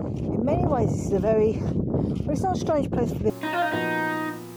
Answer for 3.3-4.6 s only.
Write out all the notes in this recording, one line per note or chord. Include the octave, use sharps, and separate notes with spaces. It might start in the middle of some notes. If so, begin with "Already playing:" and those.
Already playing: A#2 F#3 C#4
D#4
F4
D#4
A#2 F3 B3 D#4 F#4